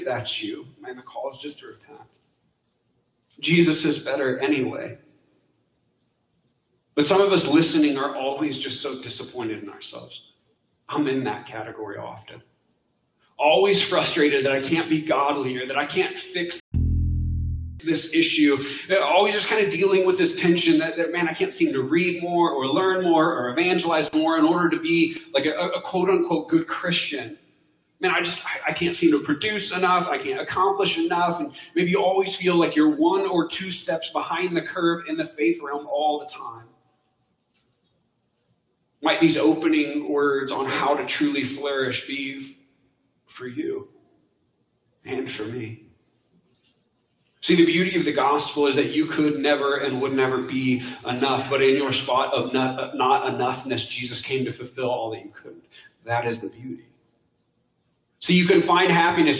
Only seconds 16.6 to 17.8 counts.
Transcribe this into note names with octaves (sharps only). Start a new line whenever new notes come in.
E1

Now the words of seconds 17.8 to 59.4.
this issue. Always just kind of dealing with this tension that, that man, I can't seem to read more or learn more or evangelize more in order to be like a, a quote unquote good Christian. Man, I just I, I can't seem to produce enough. I can't accomplish enough. And maybe you always feel like you're one or two steps behind the curve in the faith realm all the time might these opening words on how to truly flourish be for you and for me? See, the beauty of the gospel is that you could never and would never be enough, but in your spot of not, not enoughness, Jesus came to fulfill all that you couldn't. That is the beauty. So you can find happiness.